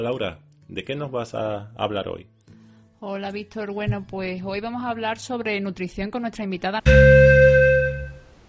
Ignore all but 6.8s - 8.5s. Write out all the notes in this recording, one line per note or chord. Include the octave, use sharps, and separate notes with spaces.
C#2 C5